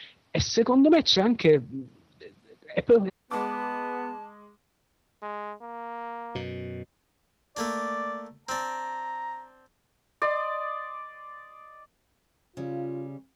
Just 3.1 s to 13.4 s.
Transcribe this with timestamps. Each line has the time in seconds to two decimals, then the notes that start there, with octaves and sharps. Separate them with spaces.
3.31 G#3 B3 A5 D6
5.22 G#3
5.61 A#3
6.35 F#2 B2
7.57 A3 A#3 D4 D5
8.49 C4 D4 A#5
10.22 D5 D#5 C6
12.57 C#3 G3 F4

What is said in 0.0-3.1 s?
e secondo me c'è anche è